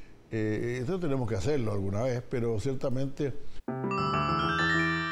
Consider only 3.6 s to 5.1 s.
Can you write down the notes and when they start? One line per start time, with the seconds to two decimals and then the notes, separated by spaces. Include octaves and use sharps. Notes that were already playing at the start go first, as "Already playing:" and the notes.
3.68 C3
3.84 G3
3.91 D6
3.98 D2 E6
4.13 D2 D6
4.29 E2 E6
4.39 F6
4.43 E2
4.49 G6
4.59 E2 A6
4.70 A#6
4.74 E3 D7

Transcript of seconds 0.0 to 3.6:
Eh, esto tenemos que hacerlo alguna vez, pero ciertamente